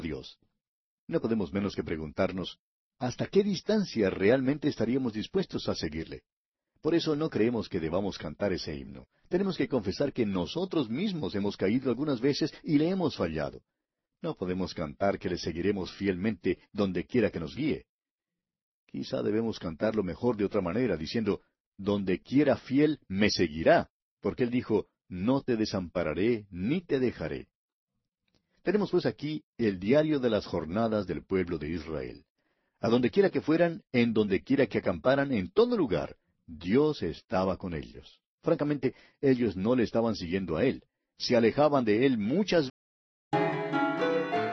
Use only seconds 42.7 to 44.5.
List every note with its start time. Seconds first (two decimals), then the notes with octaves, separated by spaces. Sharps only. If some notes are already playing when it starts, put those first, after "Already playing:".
43.33 G2 E3 F#3 E4 G#4 G#5
43.52 E4
43.73 C#4 E4
43.97 F#3 G4 B4
44.32 A2 C#4 A4 F5